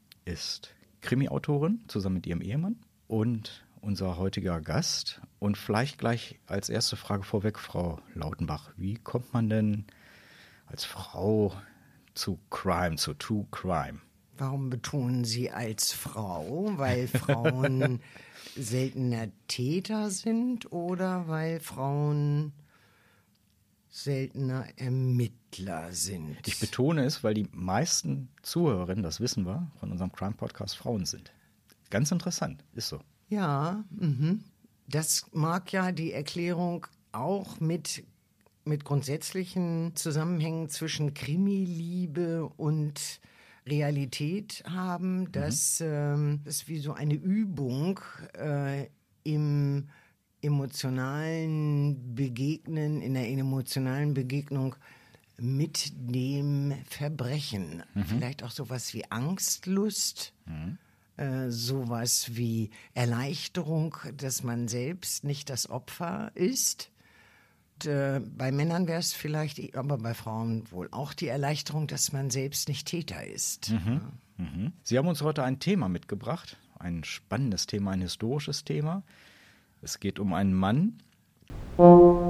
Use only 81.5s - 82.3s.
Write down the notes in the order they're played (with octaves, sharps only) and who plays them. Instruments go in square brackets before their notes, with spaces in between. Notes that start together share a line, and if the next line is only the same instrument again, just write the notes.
[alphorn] F3